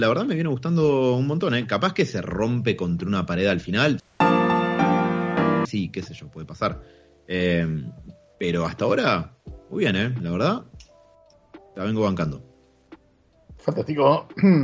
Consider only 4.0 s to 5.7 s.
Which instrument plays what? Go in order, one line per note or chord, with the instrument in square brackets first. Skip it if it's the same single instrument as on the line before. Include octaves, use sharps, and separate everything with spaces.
[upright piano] G2 F3 A#3 A5
A5
G2 F3 A#3 G5
G2 E3 A#3 D4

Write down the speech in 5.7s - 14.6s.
Sí, qué sé yo, puede pasar. Eh, pero hasta ahora, muy bien, ¿eh? La verdad, la vengo bancando. Fantástico.